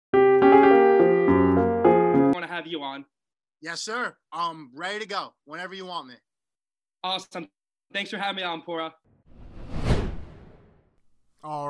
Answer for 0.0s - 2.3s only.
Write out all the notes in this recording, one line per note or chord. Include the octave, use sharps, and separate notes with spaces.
C3 G4
C#4 G4
G#4
G4
A#3
F3
F#2
A#3
F3 G#4
C#3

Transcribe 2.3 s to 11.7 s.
want to have you on. Yes, sir. I'm ready to go whenever you want me. Awesome. Thanks for having me on, Pora. All